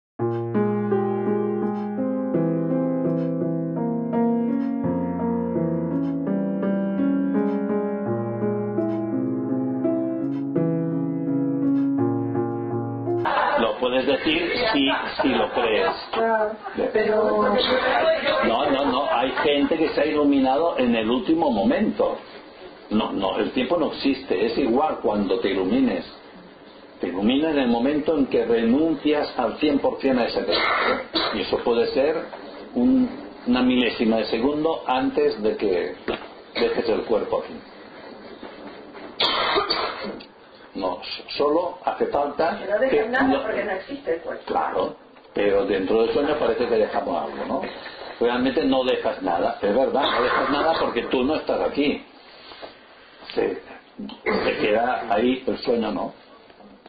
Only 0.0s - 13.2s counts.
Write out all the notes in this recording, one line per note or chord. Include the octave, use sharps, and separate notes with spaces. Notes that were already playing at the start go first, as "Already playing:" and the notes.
A#2
G#3
G4
G#3
G#3
C4
E3
C4
E3
E3
A#3
A#3
C#4
F2
A#3
E3
C#4
G3
G3
C#4
G#3
G#3
A#2
G#3
E4
C3
C3
E4
C#3
E3
C#3
C#3
C#4
A#2
A#2
A#2
F4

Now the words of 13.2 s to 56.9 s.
lo puedes decir si, si lo crees. Pero No, no, no, hay gente que se ha iluminado en el último momento. No, no, el tiempo no existe, es igual cuando te ilumines. Te ilumina en el momento en que renuncias al 100% a esa creencia. Y eso puede ser un- una milésima de segundo antes de que dejes el cuerpo aquí. No, solo hace falta Que no que dejes nada no- porque no existe el cuerpo. Claro, pero dentro del sueño parece que dejamos algo, ¿no? Realmente no dejas nada, es verdad, no dejas nada porque tú no estás aquí. Se, se queda ahí el sueño, ¿no?